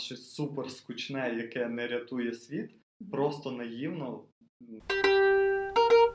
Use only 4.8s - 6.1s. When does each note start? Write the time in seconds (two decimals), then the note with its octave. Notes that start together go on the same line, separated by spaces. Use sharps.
4.90 G4
5.04 G4
5.76 A#4
5.90 A#4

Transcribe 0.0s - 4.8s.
щось супер скучне, яке не рятує світ, просто наївно